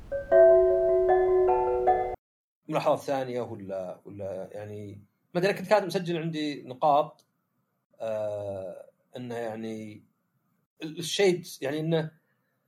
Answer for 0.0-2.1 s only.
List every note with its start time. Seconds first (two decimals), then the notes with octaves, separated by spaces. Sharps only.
0.12 C#5
0.32 F#4 C#5 E5
0.51 F#4
0.70 C#5
0.89 F#4
1.09 F#4 D#5 F#5
1.28 F#4
1.48 B4 F#5 A5
1.67 B4
1.87 A4 D#5 F#5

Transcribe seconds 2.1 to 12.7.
ملاحظات ثانية ولا ولا يعني ما أدري كنت كاتب مسجل عندي نقاط آه إنه يعني ال- ال Shade يعني إنه